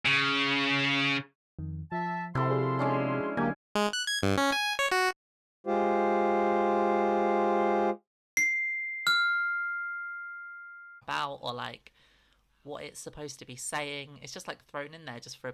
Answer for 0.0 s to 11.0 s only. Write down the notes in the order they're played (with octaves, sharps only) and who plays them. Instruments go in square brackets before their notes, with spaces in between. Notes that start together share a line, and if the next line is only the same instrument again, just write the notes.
[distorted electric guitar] C#3
[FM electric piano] F2 D#3
[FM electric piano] F3 [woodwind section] E5 A5
[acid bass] C3 [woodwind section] F3 F5 C6 [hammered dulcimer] E4 A4
[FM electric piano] F#4 G#4 D5
[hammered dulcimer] G#3 C#4 D4
[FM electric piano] D3 F#3 D4 [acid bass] A#3 [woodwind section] G4 [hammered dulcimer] G#5
[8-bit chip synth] G#3
F#6
G#6
G2
C#4
G#5
C#5
F#4
[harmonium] G#3 F4 G4 C5
[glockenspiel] C7
F6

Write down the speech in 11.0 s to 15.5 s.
about or like what it's supposed to be saying it's just like thrown in there just for a